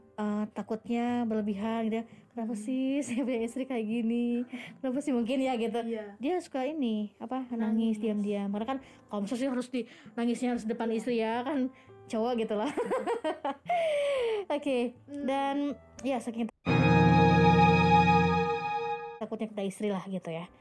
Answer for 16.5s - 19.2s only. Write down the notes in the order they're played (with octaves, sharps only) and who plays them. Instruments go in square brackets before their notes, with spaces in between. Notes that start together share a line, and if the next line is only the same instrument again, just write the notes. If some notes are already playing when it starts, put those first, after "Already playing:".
[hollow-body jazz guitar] F2 B2 D#3 [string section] A#4 G#5 D#6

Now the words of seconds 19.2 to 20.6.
takutnya kita istri lah gitu ya.